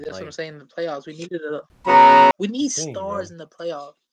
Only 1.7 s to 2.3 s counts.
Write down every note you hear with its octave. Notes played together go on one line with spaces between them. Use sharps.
C#3 F#3 B3 A#5